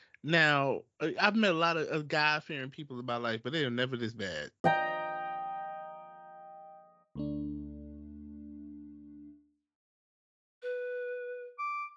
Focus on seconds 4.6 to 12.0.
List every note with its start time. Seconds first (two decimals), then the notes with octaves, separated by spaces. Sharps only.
4.64 D#5 G5 A#5
7.15 D2 A3 D4
10.62 B4
11.59 D6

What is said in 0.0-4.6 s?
Now, uh, I've met a lot of, of God fearing people in my life, but they were never this bad.